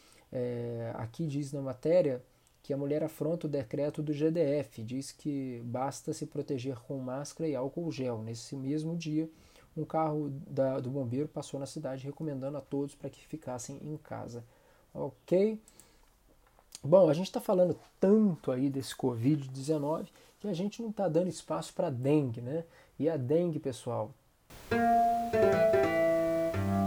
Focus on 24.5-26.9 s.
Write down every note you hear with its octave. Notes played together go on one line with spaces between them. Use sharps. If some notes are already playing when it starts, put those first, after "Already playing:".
A#3
A3
G3
E3
G3
E3
G2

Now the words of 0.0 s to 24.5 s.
É, aqui diz na matéria que a mulher afronta o decreto do GDF, diz que basta se proteger com máscara e álcool gel. Nesse mesmo dia, um carro da, do bombeiro passou na cidade recomendando a todos para que ficassem em casa. Ok? Bom, a gente está falando tanto aí desse Covid-19 que a gente não está dando espaço para dengue, né? E a dengue, pessoal,